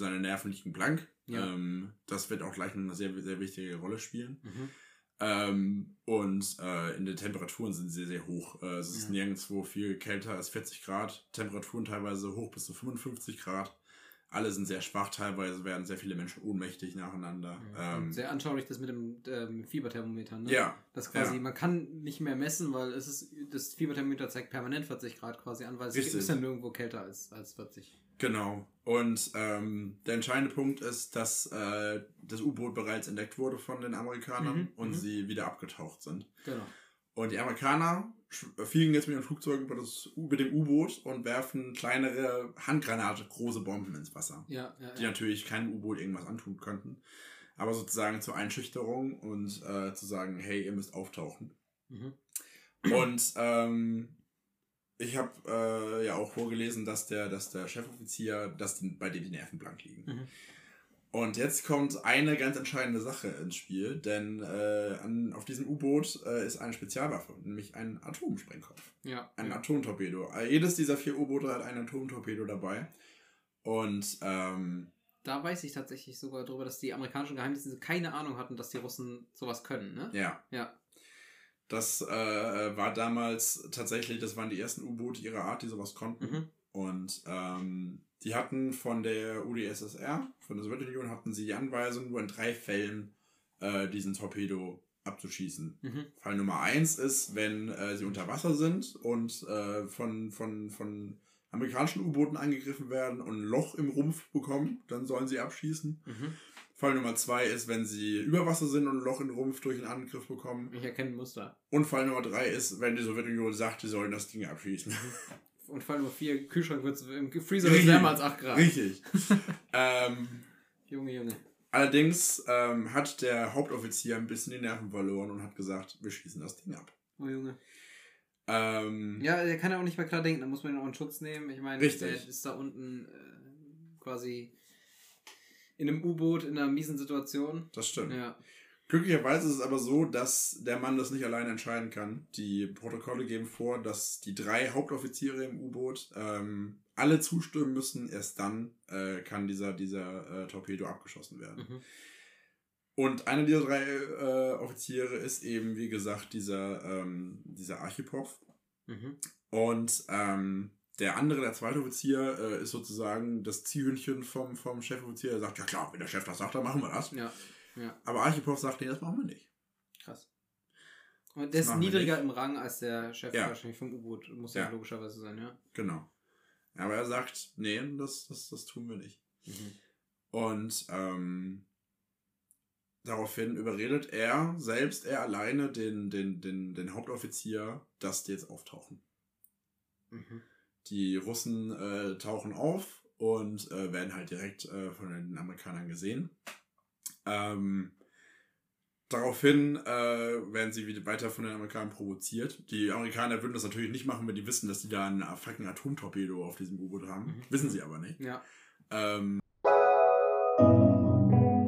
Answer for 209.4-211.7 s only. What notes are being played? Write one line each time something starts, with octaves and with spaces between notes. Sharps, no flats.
G#4 B4 C#5 E5 F#5 D#6
G2 A#2 B3 C#4 E4 D#5
G2 B2
G#3 B3